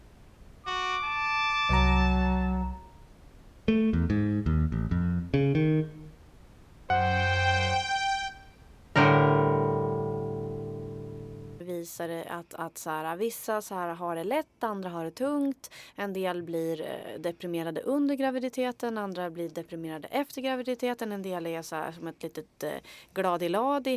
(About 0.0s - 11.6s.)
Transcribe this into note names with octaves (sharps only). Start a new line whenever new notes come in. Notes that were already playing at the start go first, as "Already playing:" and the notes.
F#4 D6
A5
C2 F#3 A#5
A3
E2
G#2
D#2
A1
F2
C#3
D#3
F#2 C5 F#5 G5
A2 D3 G3 A#4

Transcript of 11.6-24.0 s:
visar det att, att så här, vissa så här har det lätt, andra har det tungt. En del blir eh, deprimerade under graviditeten, andra blir deprimerade efter graviditeten. En del är så här som ett litet eh, glad-i-ladi